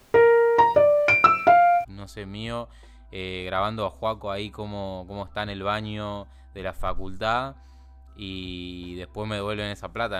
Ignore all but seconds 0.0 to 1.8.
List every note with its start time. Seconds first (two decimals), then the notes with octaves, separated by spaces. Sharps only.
0.14 A#4
0.58 A#5
0.76 D5
1.08 D7
1.24 E6
1.47 F5